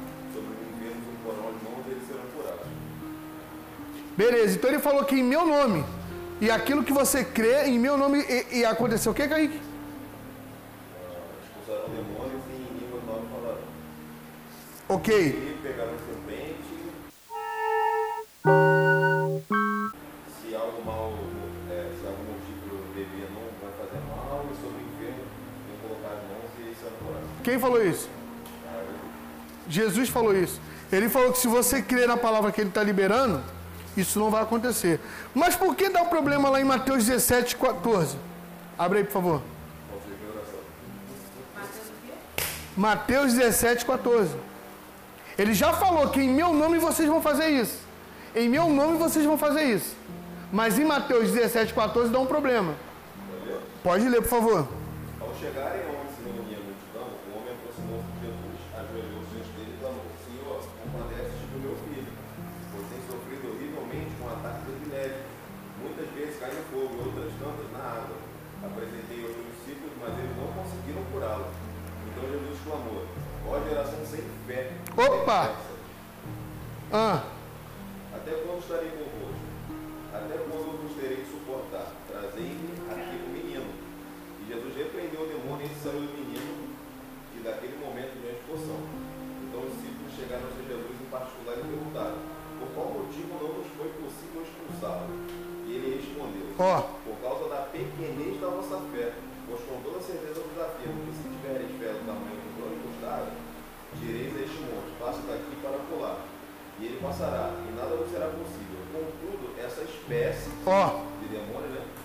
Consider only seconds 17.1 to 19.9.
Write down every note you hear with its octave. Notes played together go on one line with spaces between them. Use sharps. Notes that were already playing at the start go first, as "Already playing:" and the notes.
A4 G#5 A#5
D#3 G4 C#5 A#5 F#6
G#3 C#6 E6 G6